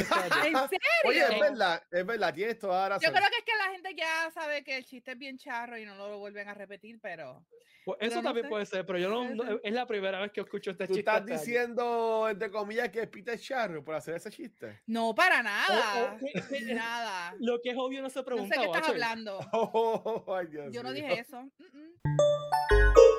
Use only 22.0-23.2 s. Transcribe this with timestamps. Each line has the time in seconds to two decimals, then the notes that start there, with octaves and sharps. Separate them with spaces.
22.05 D3
22.19 D5
22.52 F#5 A5
22.69 G1 G#4 C6 F#6 G#6 A#6
22.95 A4 A#4 C5 D5 C#6 D#6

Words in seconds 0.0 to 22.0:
Este ¿En serio? Oye, es verdad, es verdad, tienes toda la razón. Yo creo que es que la gente ya sabe que el chiste es bien charro y no lo vuelven a repetir, pero... Pues eso también puede ser, pero yo no, es la primera vez que escucho este chiste. ¿Tú estás este diciendo, entre comillas, que es Peter Charro por hacer ese chiste? No, para nada. nada. Lo que es obvio no se pregunta. No sé qué estás hablando. Oh, ay, Dios yo no dije eso.